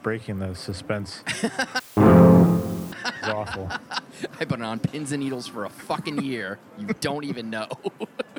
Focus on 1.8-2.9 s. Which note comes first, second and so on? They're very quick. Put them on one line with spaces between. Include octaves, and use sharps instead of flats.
G#2 C3 A3 F3 F2